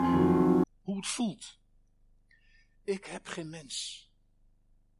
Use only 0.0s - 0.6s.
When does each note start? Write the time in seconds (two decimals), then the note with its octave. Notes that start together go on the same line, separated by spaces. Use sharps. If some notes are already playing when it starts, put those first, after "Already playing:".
Already playing: F2 G#5 C6
0.13 D#3 F#3
0.34 F2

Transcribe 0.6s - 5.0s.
hoe het voelt, ik heb geen mens,